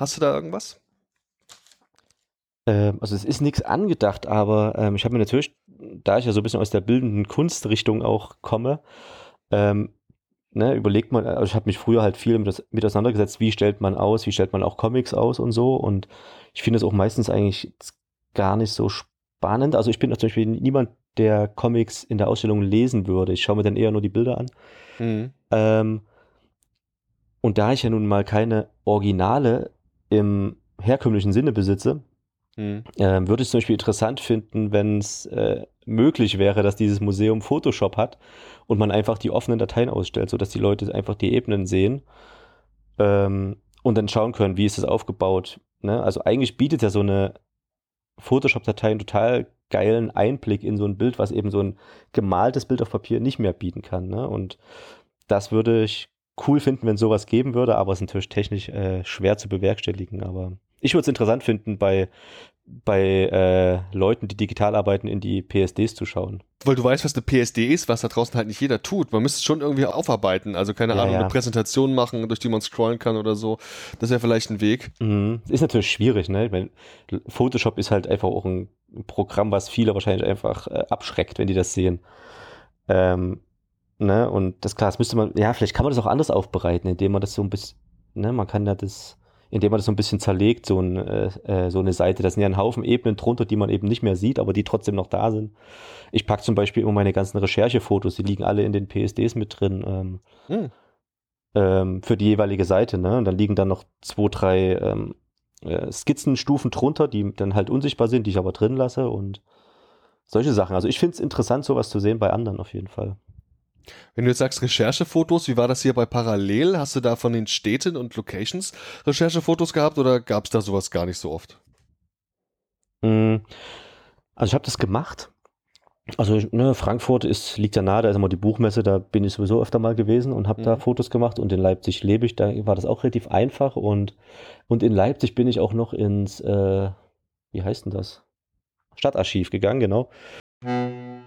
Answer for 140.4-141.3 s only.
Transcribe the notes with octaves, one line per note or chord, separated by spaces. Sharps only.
B2